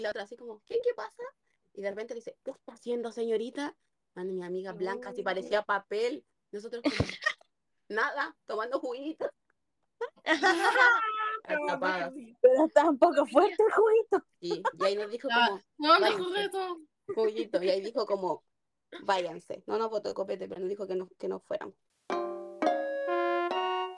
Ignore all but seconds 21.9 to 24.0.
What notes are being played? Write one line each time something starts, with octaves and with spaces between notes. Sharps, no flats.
G3 F4
D#4 C#5 F5
F4
F#4 E5 A#5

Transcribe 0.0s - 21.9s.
la otra así como, ¿qué, qué pasa? Y de repente dice, ¿qué está haciendo, señorita? Mano, mi amiga blanca, así parecía papel, nosotros como, nada, tomando juguitos, pero está un poco fuerte el juguito. y, y ahí nos dijo como, No, no, jugueto. juguito, y ahí dijo como, váyanse, no nos botó el copete, pero nos dijo que no, que no fuéramos.